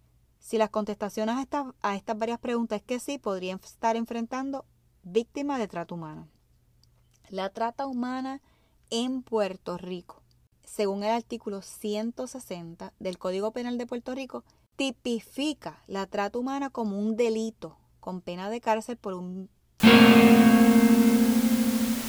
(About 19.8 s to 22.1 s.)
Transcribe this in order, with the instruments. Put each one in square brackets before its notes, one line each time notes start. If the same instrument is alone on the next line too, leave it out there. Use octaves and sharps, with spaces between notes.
[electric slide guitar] A3 A#3 C4 F#4 A#4